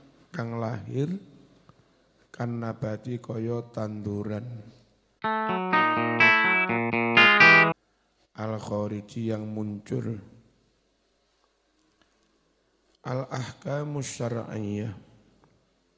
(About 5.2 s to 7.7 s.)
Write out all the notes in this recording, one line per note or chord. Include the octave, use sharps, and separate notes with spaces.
A3
F#3
A#2 D#4
A#2
A3 E4
F#3
A#2
A#2
G#3 F4
E3 G4